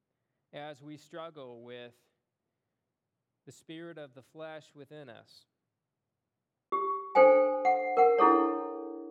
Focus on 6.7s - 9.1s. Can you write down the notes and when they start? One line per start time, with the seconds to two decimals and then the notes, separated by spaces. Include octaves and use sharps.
6.72 G4
7.15 D4 A4 C5 G5 G#5
7.65 F#5
7.97 A#4 F#5
8.18 D4 E4 G#4 A4 C#5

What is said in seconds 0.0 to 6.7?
as we struggle with the spirit of the flesh within us,